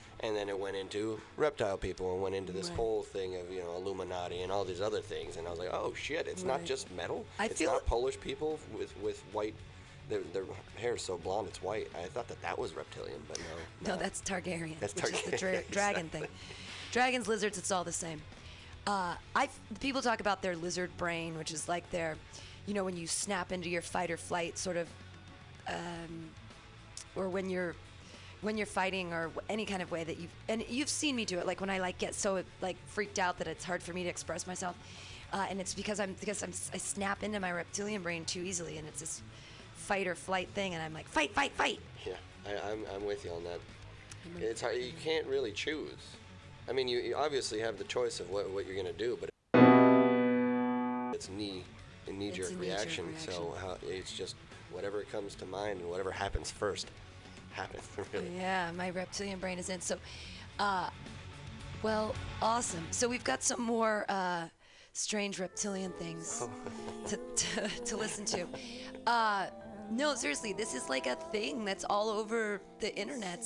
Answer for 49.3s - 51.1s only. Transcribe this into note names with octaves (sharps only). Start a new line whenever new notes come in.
B2 B3 C4 G4 B4 E5